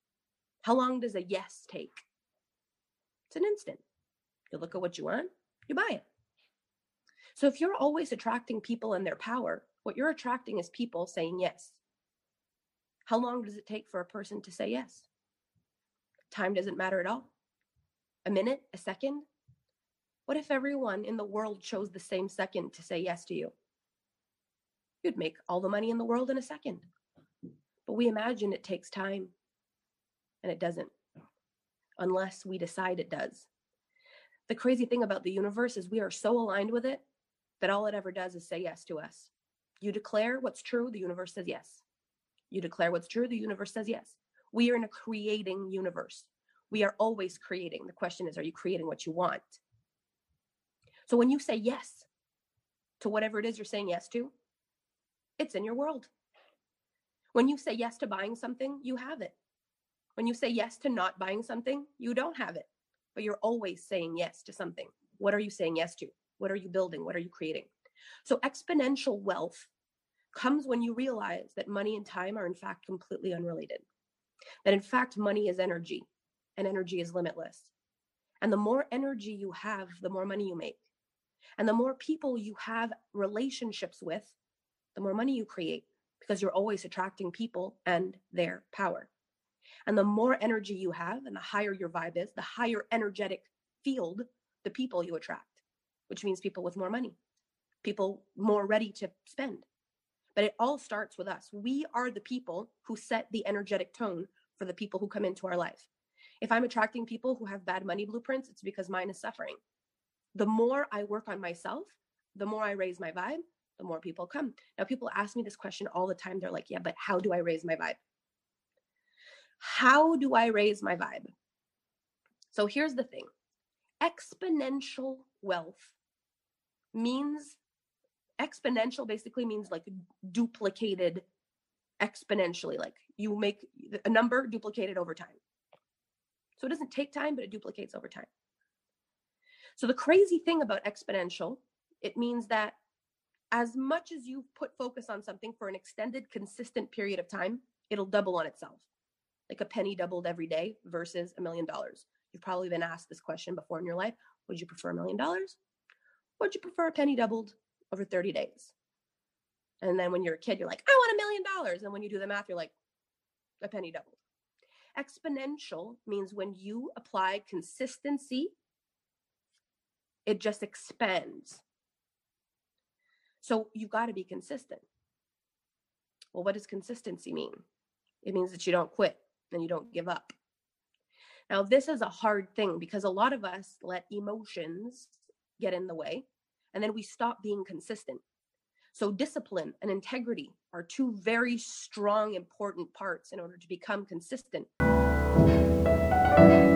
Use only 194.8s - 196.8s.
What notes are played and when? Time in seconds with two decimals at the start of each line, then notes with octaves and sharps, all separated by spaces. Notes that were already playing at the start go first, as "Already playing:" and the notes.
Already playing: D2 C3 E3 G3 B4
195.34 E2 C3 E3 G3 E5
195.86 E5
196.11 F#5
196.25 F#5
196.32 D5
196.37 F#2 E3 G3 E5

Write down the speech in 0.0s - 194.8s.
How long does a yes take? It's an instant. You look at what you want, you buy it. So if you're always attracting people and their power, what you're attracting is people saying yes. How long does it take for a person to say yes? Time doesn't matter at all. A minute, a second. What if everyone in the world chose the same second to say yes to you? You'd make all the money in the world in a second. But we imagine it takes time, and it doesn't, unless we decide it does. The crazy thing about the universe is we are so aligned with it that all it ever does is say yes to us. You declare what's true, the universe says yes. You declare what's true, the universe says yes. We are in a creating universe. We are always creating. The question is, are you creating what you want? So when you say yes to whatever it is you're saying yes to, it's in your world. When you say yes to buying something, you have it. When you say yes to not buying something, you don't have it. But you're always saying yes to something. What are you saying yes to? What are you building? What are you creating? So exponential wealth comes when you realize that money and time are in fact completely unrelated. That in fact, money is energy and energy is limitless. And the more energy you have, the more money you make. And the more people you have relationships with, the more money you create because you're always attracting people and their power. And the more energy you have and the higher your vibe is, the higher energetic field the people you attract, which means people with more money, people more ready to spend. But it all starts with us. We are the people who set the energetic tone for the people who come into our life. If I'm attracting people who have bad money blueprints, it's because mine is suffering. The more I work on myself, the more I raise my vibe, the more people come. Now, people ask me this question all the time. They're like, yeah, but how do I raise my vibe? How do I raise my vibe? So here's the thing exponential wealth means exponential basically means like duplicated exponentially like you make a number duplicated over time. So it doesn't take time but it duplicates over time. So the crazy thing about exponential it means that as much as you put focus on something for an extended consistent period of time it'll double on itself. Like a penny doubled every day versus a million dollars. You've probably been asked this question before in your life. Would you prefer a million dollars? Would you prefer a penny doubled over 30 days. And then when you're a kid, you're like, I want a million dollars. And when you do the math, you're like, a penny doubled. Exponential means when you apply consistency, it just expands. So you've got to be consistent. Well, what does consistency mean? It means that you don't quit and you don't give up. Now, this is a hard thing because a lot of us let emotions get in the way and then we stop being consistent. So, discipline and integrity are two very strong, important parts in order to become consistent